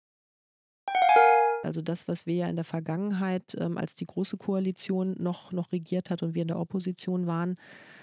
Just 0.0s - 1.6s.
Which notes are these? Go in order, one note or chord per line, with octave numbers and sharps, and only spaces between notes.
G5
F#5
F5
G#5
A#4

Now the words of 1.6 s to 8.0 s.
Also das, was wir ja in der Vergangenheit, ähm, als die Große Koalition noch, noch regiert hat und wir in der Opposition waren,